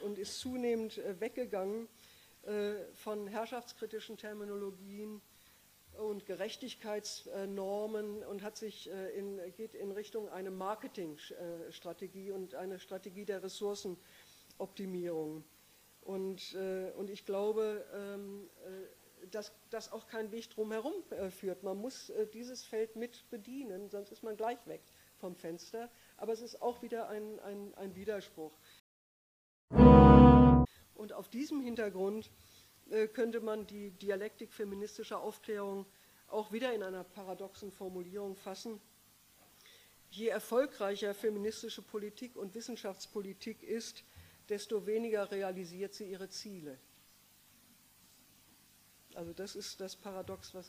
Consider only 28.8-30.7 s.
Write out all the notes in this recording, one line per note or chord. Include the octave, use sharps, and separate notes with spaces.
C#2 D#3 B3